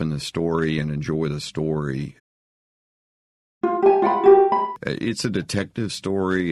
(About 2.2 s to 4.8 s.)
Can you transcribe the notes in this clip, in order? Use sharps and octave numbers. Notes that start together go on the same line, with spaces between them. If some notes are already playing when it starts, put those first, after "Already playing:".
F4
G4 G#5
F4 F#5 G5 B5
F#4 G4 A#4
B5